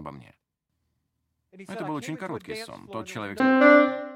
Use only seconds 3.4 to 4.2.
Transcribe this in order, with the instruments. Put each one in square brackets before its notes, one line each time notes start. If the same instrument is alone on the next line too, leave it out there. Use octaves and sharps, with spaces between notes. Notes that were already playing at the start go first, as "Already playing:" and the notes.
Already playing: [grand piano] C4
[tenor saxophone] D4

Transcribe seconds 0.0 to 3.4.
обо мне. Это был очень короткий сон. Тот человек